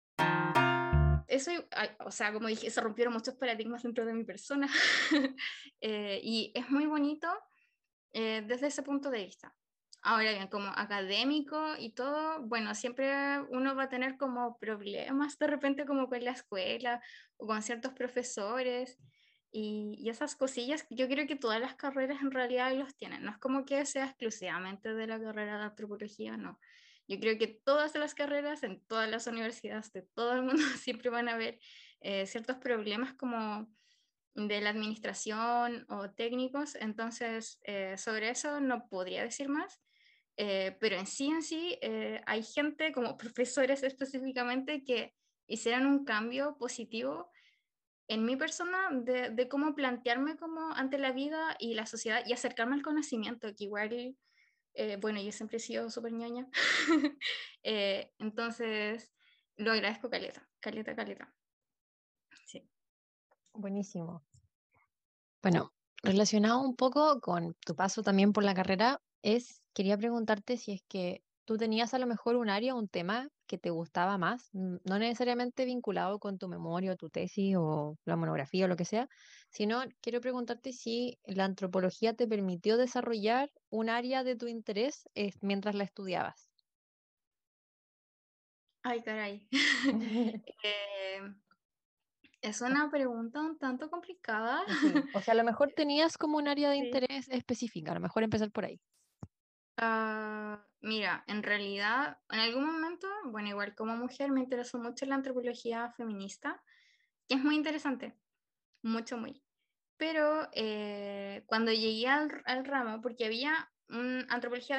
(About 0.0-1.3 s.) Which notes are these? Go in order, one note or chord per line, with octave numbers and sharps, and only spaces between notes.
D#3 F3
C3 F4 A#5
D2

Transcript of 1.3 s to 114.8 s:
eso, o sea, como dije, se rompieron muchos paradigmas dentro de mi persona eh, y es muy bonito eh, desde ese punto de vista. Ahora bien, como académico y todo, bueno, siempre uno va a tener como problemas de repente como con la escuela o con ciertos profesores y, y, esas cosillas. Yo creo que todas las carreras en realidad los tienen. No es como que sea exclusivamente de la carrera de antropología, no. Yo creo que todas las carreras en todas las universidades de todo el mundo siempre van a haber eh, ciertos problemas como de la administración o técnicos. Entonces, eh, sobre eso no podría decir más. Eh, pero en sí, en sí, eh, hay gente, como profesores específicamente, que hicieron un cambio positivo en mi persona de, cómo plantearme como ante la vida y la sociedad y acercarme al conocimiento, que igual, eh, bueno, yo siempre he sido súper ñoña, entonces lo agradezco caleta, caleta, caleta. Sí. Buenísimo. Bueno, relacionado un poco con tu paso también por la carrera, es, quería preguntarte si es que tú tenías a lo mejor un área, un tema que te gustaba más, no necesariamente vinculado con tu memoria o tu tesis o la monografía o lo que sea, sino quiero preguntarte si la antropología te permitió desarrollar un área de tu interés eh, mientras la estudiabas. Ay, caray. eh, es una pregunta un tanto complicada. Sí. O sea, a lo mejor tenías como un área de sí. interés específica, a lo mejor empezar por ahí. Uh, mira, en realidad, en algún momento, bueno, igual como mujer me interesó mucho la antropología feminista, que es muy interesante, mucho, muy. Pero eh, cuando llegué al, al, ramo, porque había un, antropología